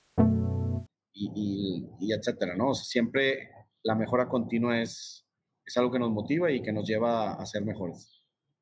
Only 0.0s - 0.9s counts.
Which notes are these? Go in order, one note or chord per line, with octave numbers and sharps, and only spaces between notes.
F#2 B2 A3